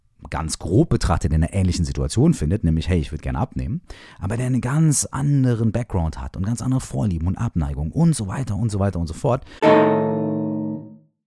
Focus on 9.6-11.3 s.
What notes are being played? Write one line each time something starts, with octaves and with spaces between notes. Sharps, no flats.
A2 D#3 D#4 A4